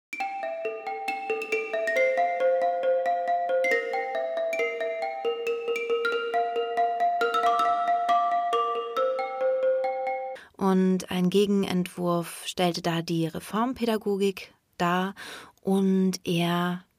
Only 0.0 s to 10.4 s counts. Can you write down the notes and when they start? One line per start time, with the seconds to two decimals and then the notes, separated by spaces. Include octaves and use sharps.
0.13 D7
0.20 G5 E7
0.43 E5
0.65 A4
0.87 G5
1.08 G5 E7
1.30 A4
1.42 E7
1.52 A4 D7
1.73 E5
1.87 A#6
1.96 C5 C7
2.17 F5
2.40 C5
2.62 F5
2.83 C5
3.06 F5
3.28 F5
3.49 C5
3.64 C7
3.71 A#4 A#6
3.93 G5
4.15 E5
4.37 E5
4.53 D7
4.59 A#4 C7
4.81 E5
5.02 G5
5.25 A#4
5.47 A#4 E7
5.68 A#4
5.76 D7
5.90 A#4
6.05 F6
6.12 A#4
6.34 F5
6.56 A#4
6.77 F5
7.00 F5
7.21 A#4 F6
7.34 E6
7.43 F5 D6
7.59 E6
7.65 F5
7.88 F5
8.09 F5 D6
8.32 F5
8.53 A#4 D6
8.75 A#4
8.97 C5 E6
9.19 G5
9.41 C5
9.63 C5
9.84 G5
10.07 G5